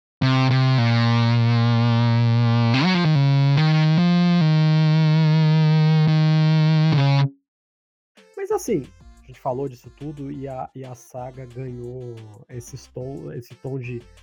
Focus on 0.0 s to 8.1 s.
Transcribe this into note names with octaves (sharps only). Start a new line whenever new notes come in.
C3
C3
A#2
C3
F#3
F3
D#3
C#3
D#3
F3
D#3
D#3
C#3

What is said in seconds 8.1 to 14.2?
Mas assim, a gente falou disso tudo e a, e a saga ganhou esse tom, esse tom de